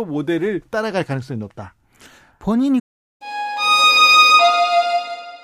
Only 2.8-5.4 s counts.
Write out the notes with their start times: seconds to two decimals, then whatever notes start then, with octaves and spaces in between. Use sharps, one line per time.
3.23 G#5
3.59 D#6
4.42 F5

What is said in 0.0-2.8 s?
모델을 따라갈 가능성이 높다. 본인이